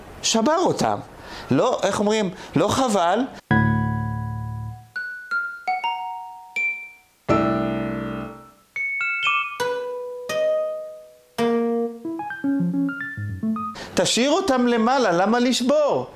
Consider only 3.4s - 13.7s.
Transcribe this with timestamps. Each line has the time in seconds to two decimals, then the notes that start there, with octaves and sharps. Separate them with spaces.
3.51 D2 A2 F#5 B5 G#6
4.96 F#6
5.31 F6
5.68 F#5
5.84 A#5
6.56 D7
7.29 C2 A3 D4 A4 E6 D7
8.76 C#7
9.01 F6 E7
9.23 D6 D#7 E7 G7
9.60 B4
10.29 D#5
11.38 A#3
12.05 E4
12.19 G#5
12.30 G6
12.44 C#4
12.60 F3
12.74 C#4
12.89 F6
13.01 A6
13.17 G#2
13.29 F#2
13.43 A3
13.56 D#6